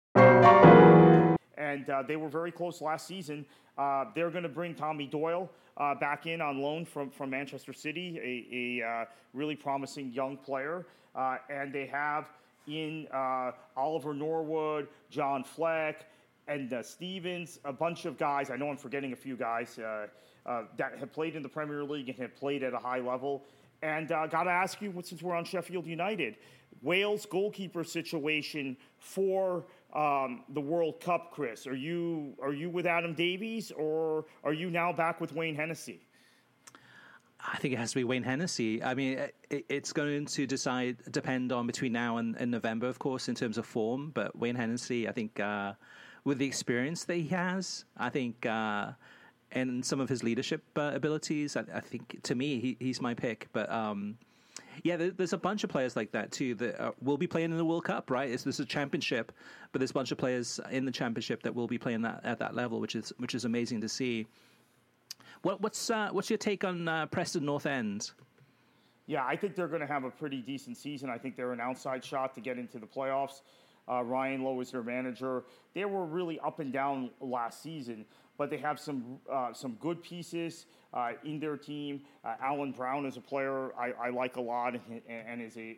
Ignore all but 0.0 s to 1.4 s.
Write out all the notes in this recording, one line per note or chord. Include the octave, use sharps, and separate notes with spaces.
B1 G3 F#4 C5 C#6 C7
D5 F5 A#5 C#6
E3 F#3 A#3 F4 G#4 B4